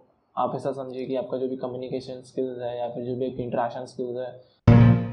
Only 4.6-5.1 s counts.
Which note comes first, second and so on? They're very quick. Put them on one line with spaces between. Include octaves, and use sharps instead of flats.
A#2 F#3 C#3 F3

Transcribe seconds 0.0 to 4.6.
आप ऐसा समझिए कि आपका जो भी कम्युनिकेशन स्किल्स है या फिर जो भी इंट्रैक्शन स्किल्स है,